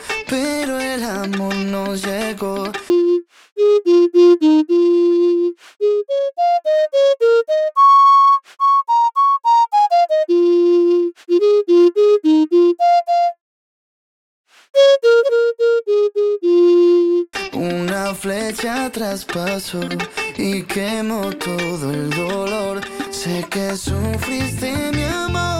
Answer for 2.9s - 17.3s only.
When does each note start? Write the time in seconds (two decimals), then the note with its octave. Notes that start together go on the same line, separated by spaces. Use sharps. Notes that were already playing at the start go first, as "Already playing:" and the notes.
Already playing: F4
3.58 G#4
3.86 F4
4.14 F4
4.41 D#4
4.69 F4
5.81 G#4
6.09 C#5
6.37 F5
6.65 D#5
6.93 C#5
7.21 A#4
7.48 D#5
7.76 C#6
8.60 C#6
8.88 A#5
9.16 C#6
9.44 A#5
9.73 G#5
9.91 F5
10.10 D#5
10.29 F4
11.29 F4
11.40 G#4
11.68 F4
11.96 G#4
12.24 D#4
12.51 F4
12.79 F5
13.07 F5
14.75 C#5
15.03 A#4
15.24 C#5
15.30 A#4
15.59 A#4
15.87 G#4
16.15 G#4
16.42 F4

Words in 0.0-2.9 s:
pero el amor nos llegó.